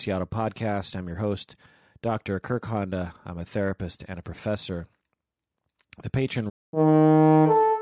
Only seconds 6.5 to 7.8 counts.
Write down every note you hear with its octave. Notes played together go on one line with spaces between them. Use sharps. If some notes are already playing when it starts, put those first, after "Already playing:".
D#3
A4